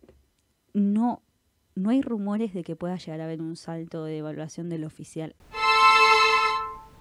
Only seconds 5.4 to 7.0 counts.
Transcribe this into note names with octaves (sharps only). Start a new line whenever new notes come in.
A4 C6 E6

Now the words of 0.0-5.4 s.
no, no hay rumores de que pueda llegar a haber un salto de devaluación del oficial